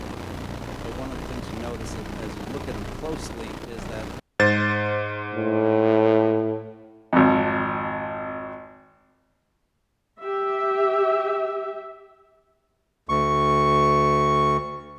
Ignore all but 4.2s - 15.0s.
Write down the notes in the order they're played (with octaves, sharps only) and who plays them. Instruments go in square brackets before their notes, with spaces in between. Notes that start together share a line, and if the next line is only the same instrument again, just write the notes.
[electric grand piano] G#2 C5 A6
[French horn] A2
[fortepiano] G#1 F2
[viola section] G4 E5
[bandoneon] D2 C#6